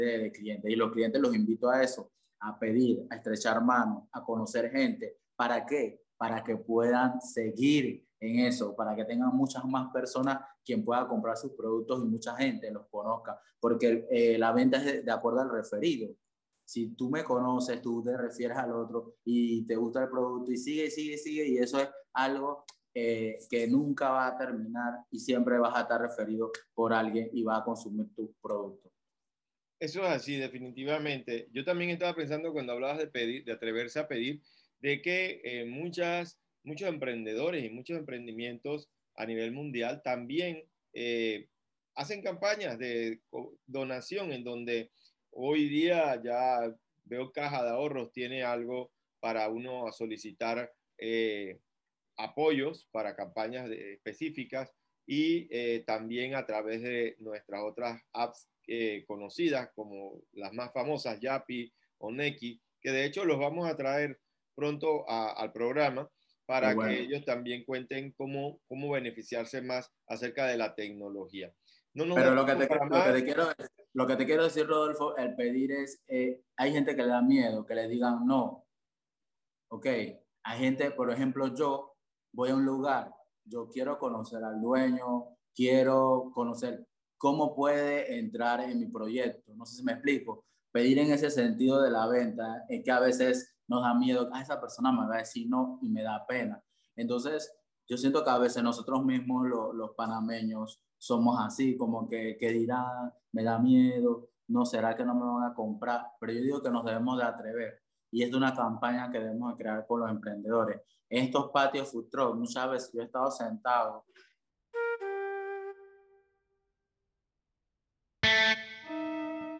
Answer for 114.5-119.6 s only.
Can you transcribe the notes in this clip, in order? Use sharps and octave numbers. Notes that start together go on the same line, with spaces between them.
A#4
G4
A3
D#4 E5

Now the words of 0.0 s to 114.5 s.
de, de clientes. Y los clientes los invito a eso, a pedir, a estrechar manos, a conocer gente. ¿Para qué? Para que puedan seguir en eso, para que tengan muchas más personas quien pueda comprar sus productos y mucha gente los conozca, porque eh, la venta es de, acuerdo al referido. Si tú me conoces, tú te refieres al otro y te gusta el producto y sigue, sigue, sigue, y eso es algo eh, que nunca va a terminar y siempre vas a estar referido por alguien y va a consumir tu producto. Eso es así, definitivamente. Yo también estaba pensando cuando hablabas de pedir, de atreverse a pedir, de que eh, muchas muchos emprendedores y muchos emprendimientos a nivel mundial también eh, hacen campañas de donación en donde hoy día ya veo Caja de Ahorros tiene algo para uno solicitar eh, apoyos para campañas específicas y eh, también a través de nuestras otras apps conocidas como las más famosas, Yapi o Neki, que de hecho los vamos a traer pronto al programa para que ellos también cuenten cómo, cómo beneficiarse más acerca de la tecnología. No Pero lo que, te, quiero, lo que te quiero decir, Rodolfo, el pedir es, eh, hay gente que le da miedo, que le digan no. Ok, hay gente, por ejemplo, yo voy a un lugar, yo quiero conocer al dueño, quiero conocer cómo puede entrar en mi proyecto. No sé si me explico. Pedir en ese sentido de la venta es que a veces nos da miedo, a ah, esa persona me va a decir no y me da pena. Entonces, yo siento que a veces nosotros mismos, los panameños, somos así, como que, que dirán, me da miedo, no será que no me van a comprar, pero yo digo que nos debemos de atrever. Y es de una campaña que debemos de crear con los emprendedores. En estos patios food muchas veces yo he estado sentado